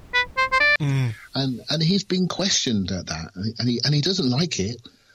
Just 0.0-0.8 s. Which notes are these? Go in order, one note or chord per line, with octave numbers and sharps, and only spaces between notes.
B4
C5
C5
D5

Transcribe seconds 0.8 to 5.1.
Mm. And and he's been questioned at that, and he and he doesn't like it.